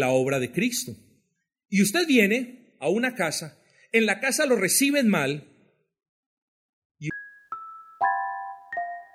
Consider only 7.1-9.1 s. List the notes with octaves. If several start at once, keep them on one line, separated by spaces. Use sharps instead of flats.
G#6
E6
F5 G5 B5 C6 G#6 A6
F5 A#6